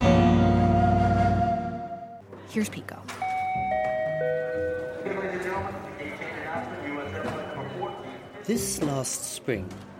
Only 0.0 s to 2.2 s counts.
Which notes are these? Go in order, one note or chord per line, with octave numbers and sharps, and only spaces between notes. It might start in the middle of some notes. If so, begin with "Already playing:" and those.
B1 G2 C#3 F3 A#3 B3 F5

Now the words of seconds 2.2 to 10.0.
Here's Pico. This last spring,